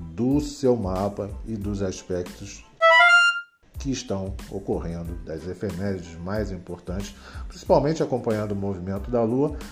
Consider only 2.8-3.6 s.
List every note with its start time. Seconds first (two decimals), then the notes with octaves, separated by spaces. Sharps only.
2.81 E5
2.90 B5
2.99 F5
3.08 F6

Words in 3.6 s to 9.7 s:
que estão ocorrendo, das efemérides mais importantes, principalmente acompanhando o movimento da Lua,